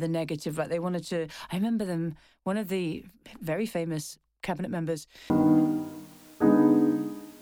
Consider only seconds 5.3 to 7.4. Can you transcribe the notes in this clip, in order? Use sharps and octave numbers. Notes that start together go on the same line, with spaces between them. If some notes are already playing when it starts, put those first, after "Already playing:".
Already playing: G2 D#3 B3
D3 G#3 B3 D#4 G#4